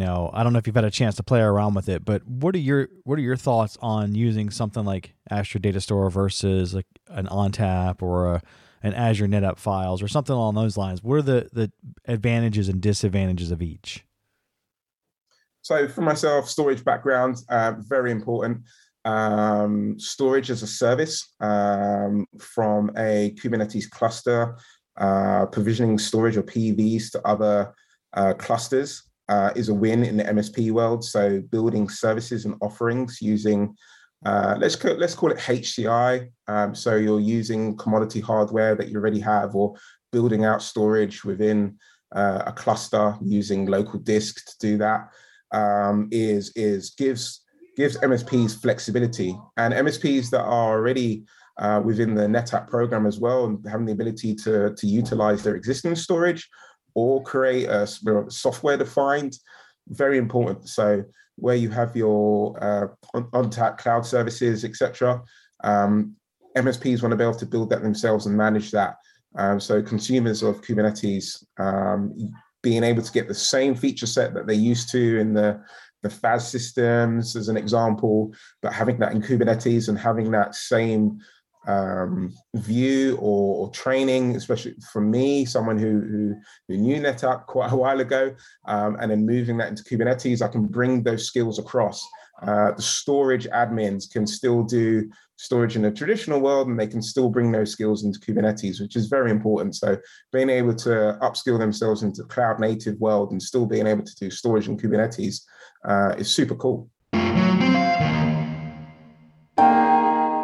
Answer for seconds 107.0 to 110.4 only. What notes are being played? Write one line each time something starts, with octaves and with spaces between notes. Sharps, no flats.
A3 F4
F#3
C4
F5
D#3 A#3
D#3 A#3 G#4 G5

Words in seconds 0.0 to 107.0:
now. I don't know if you've had a chance to play around with it, but what are your what are your thoughts on using something like Astra Data Store versus like an ONTAP or a, an Azure NetApp Files or something along those lines? What are the the advantages and disadvantages of each? So for myself, storage background uh, very important um, storage as a service um, from a Kubernetes cluster, uh, provisioning storage or PVs to other uh, clusters uh, is a win in the MSP world. So building services and offerings using uh, let's call, let's call it HCI. Um, so you're using commodity hardware that you already have, or building out storage within uh, a cluster using local disk to do that. Um, is is gives gives MSPs flexibility and MSPs that are already uh, within the NetApp program as well and having the ability to, to utilize their existing storage or create a software defined, very important. So where you have your uh, ONTAP cloud services, etc., um, MSPs want to be able to build that themselves and manage that. Um, so consumers of Kubernetes um, being able to get the same feature set that they used to in the the FAS systems as an example, but having that in Kubernetes and having that same um, view or, or, training, especially for me, someone who, who, who knew NetApp quite a while ago, um, and then moving that into Kubernetes, I can bring those skills across. Uh, the storage admins can still do storage in the traditional world and they can still bring those skills into Kubernetes, which is very important. So being able to upskill themselves into cloud native world and still being able to do storage in Kubernetes uh, is super cool.